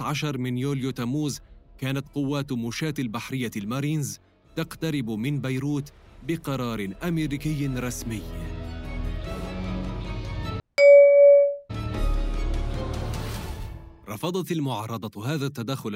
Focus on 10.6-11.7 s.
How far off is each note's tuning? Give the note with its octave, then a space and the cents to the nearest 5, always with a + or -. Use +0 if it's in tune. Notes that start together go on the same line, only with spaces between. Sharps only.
C#5 +45